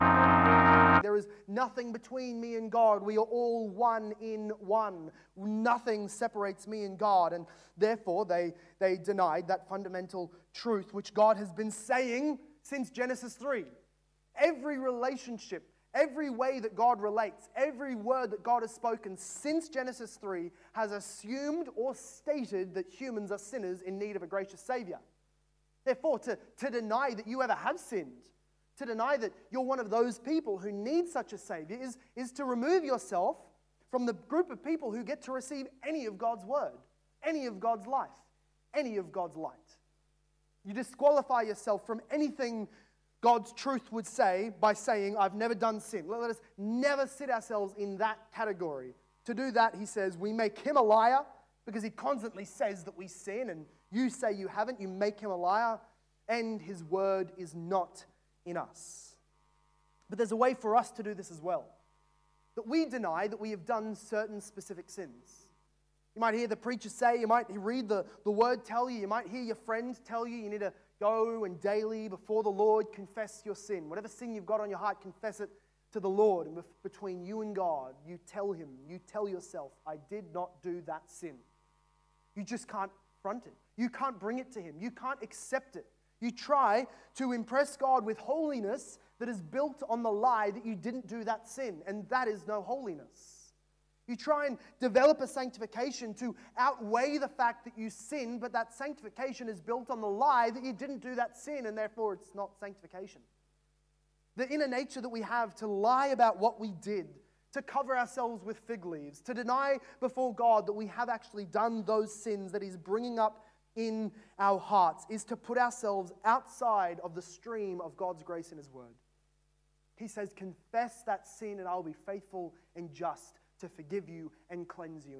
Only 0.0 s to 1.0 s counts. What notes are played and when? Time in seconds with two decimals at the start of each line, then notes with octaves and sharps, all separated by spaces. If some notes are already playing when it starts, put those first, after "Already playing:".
Already playing: F#2 F3 C4 D#4
0.14 C5
0.44 A#4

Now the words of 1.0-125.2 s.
There is nothing between me and God. We are all one in one. Nothing separates me and God. And therefore, they, they denied that fundamental truth which God has been saying since Genesis 3. Every relationship, every way that God relates, every word that God has spoken since Genesis 3 has assumed or stated that humans are sinners in need of a gracious Savior. Therefore, to, to deny that you ever have sinned, to deny that you're one of those people who need such a Savior is, is to remove yourself from the group of people who get to receive any of God's Word, any of God's life, any of God's light. You disqualify yourself from anything God's truth would say by saying, I've never done sin. Let us never sit ourselves in that category. To do that, he says, we make him a liar because he constantly says that we sin, and you say you haven't, you make him a liar, and his word is not in us. But there's a way for us to do this as well. That we deny that we have done certain specific sins. You might hear the preacher say, you might read the, the word tell you, you might hear your friend tell you you need to go and daily before the Lord confess your sin. Whatever sin you've got on your heart, confess it to the Lord. And between you and God, you tell Him, you tell yourself, I did not do that sin. You just can't front it. You can't bring it to Him. You can't accept it. You try to impress God with holiness that is built on the lie that you didn't do that sin, and that is no holiness. You try and develop a sanctification to outweigh the fact that you sin, but that sanctification is built on the lie that you didn't do that sin, and therefore it's not sanctification. The inner nature that we have to lie about what we did, to cover ourselves with fig leaves, to deny before God that we have actually done those sins that He's bringing up in our hearts is to put ourselves outside of the stream of God's grace and His Word. He says, Confess that sin, and I will be faithful and just to forgive you and cleanse you.